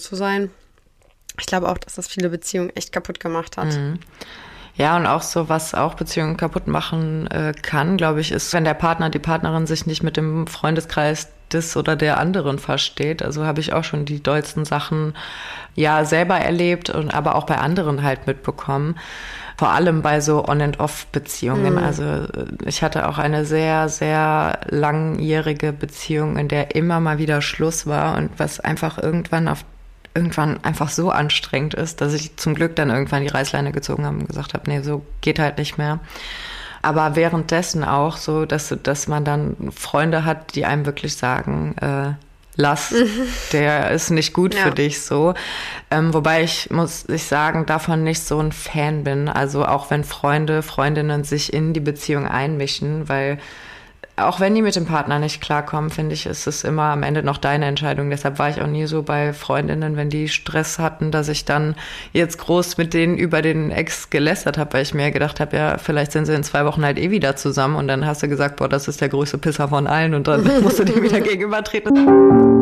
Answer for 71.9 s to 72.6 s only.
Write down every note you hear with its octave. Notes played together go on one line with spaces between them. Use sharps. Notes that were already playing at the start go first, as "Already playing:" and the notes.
Already playing: C#4
C#4 G4
A#2 G4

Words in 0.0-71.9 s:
zu sein. Ich glaube auch, dass das viele Beziehungen echt kaputt gemacht hat. Mhm. Ja, und auch so, was auch Beziehungen kaputt machen äh, kann, glaube ich, ist, wenn der Partner, die Partnerin sich nicht mit dem Freundeskreis des oder der anderen versteht. Also habe ich auch schon die dollsten Sachen ja selber erlebt und aber auch bei anderen halt mitbekommen. Vor allem bei so On-and-Off-Beziehungen. Mhm. Also ich hatte auch eine sehr, sehr langjährige Beziehung, in der immer mal wieder Schluss war und was einfach irgendwann auf irgendwann einfach so anstrengend ist, dass ich zum Glück dann irgendwann die Reißleine gezogen habe und gesagt habe, nee, so geht halt nicht mehr. Aber währenddessen auch so, dass, dass man dann Freunde hat, die einem wirklich sagen, äh, lass, der ist nicht gut ja. für dich so. Ähm, wobei ich, muss ich sagen, davon nicht so ein Fan bin. Also auch wenn Freunde, Freundinnen sich in die Beziehung einmischen, weil auch wenn die mit dem Partner nicht klarkommen, finde ich, ist es immer am Ende noch deine Entscheidung. Deshalb war ich auch nie so bei Freundinnen, wenn die Stress hatten, dass ich dann jetzt groß mit denen über den Ex gelästert habe, weil ich mir gedacht habe, ja, vielleicht sind sie in zwei Wochen halt eh wieder zusammen und dann hast du gesagt, boah, das ist der größte Pisser von allen und dann musst du dem wieder gegenübertreten,